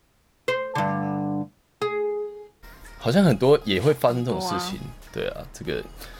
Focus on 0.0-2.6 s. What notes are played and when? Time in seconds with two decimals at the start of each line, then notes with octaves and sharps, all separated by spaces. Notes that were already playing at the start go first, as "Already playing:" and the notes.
0.48 C5
0.75 G2 D3
1.82 G#4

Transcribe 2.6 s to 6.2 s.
好像很多也会发生这种事情，对啊，这个